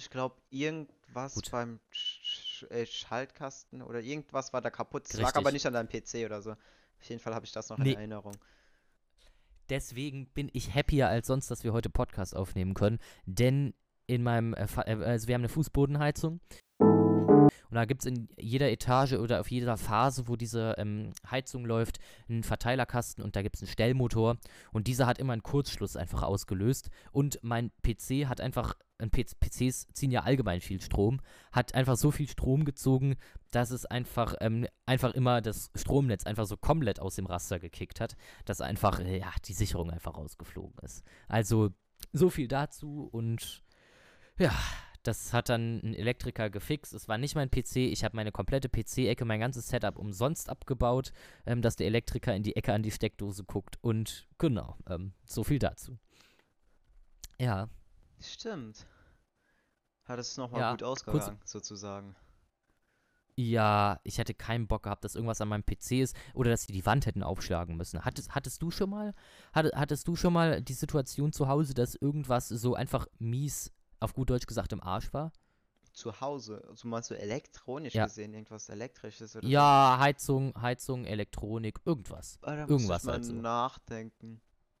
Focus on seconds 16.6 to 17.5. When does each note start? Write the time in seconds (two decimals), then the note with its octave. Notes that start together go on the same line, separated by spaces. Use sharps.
16.80 G#2 E3 B3 E4 A4
17.28 D3 G#3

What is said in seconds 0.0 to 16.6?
Ich glaube, irgendwas Gut. beim Sch äh, Schaltkasten oder irgendwas war da kaputt. Es lag aber nicht an deinem PC oder so. Auf jeden Fall habe ich das noch nee. in Erinnerung. Deswegen bin ich happier als sonst, dass wir heute Podcast aufnehmen können, denn in meinem, äh, äh, also wir haben eine Fußbodenheizung